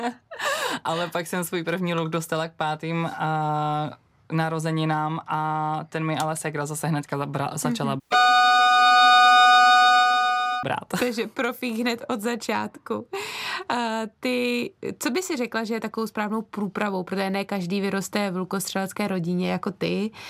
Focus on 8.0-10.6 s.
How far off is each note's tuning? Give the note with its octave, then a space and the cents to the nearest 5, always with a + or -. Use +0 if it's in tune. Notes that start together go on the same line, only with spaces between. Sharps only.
F#5 +0 D#6 -20